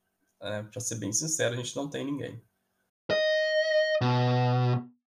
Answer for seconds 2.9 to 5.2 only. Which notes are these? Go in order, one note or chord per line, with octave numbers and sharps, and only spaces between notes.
D#5
B2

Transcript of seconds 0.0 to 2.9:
É, para ser bem sincero, a gente não tem ninguém.